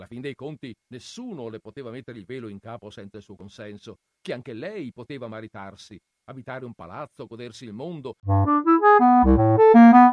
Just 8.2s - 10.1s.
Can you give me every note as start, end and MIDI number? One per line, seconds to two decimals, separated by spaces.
8.25 8.43 43
8.46 8.58 62
8.66 8.75 64
8.80 8.98 68
9.00 9.22 59
9.24 9.35 36
9.37 9.56 45
9.58 9.71 69
9.74 9.89 58
9.93 10.06 59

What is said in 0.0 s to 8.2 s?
fin dei conti nessuno le poteva mettere il velo in capo senza il suo consenso, che anche lei poteva maritarsi, abitare un palazzo, godersi il mondo